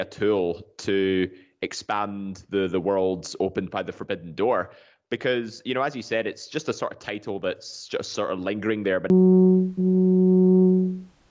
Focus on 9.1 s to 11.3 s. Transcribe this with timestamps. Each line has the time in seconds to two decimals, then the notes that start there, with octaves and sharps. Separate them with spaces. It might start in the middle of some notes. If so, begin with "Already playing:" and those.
Already playing: F#3
9.78 F#3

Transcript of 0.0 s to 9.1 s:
a tool to expand the the worlds opened by the forbidden door because you know as you said it's just a sort of title that's just sort of lingering there but